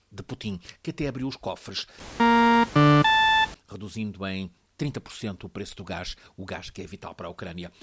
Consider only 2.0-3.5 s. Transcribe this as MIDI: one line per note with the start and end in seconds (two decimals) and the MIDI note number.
2.20 2.63 58
2.76 3.02 50
3.04 3.44 81